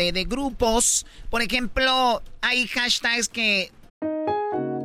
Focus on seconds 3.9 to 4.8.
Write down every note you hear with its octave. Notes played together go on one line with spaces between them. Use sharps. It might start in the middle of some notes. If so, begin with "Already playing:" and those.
D#4 D#5
G#4 G#5
C#3 A#3 D#4 F#4 F#5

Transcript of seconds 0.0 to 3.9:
de grupos. Por ejemplo, hay hashtags que